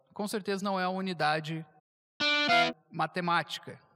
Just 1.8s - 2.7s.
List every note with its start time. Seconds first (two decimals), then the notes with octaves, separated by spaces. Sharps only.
2.21 D4
2.49 B3 E4 F5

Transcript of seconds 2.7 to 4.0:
matemática,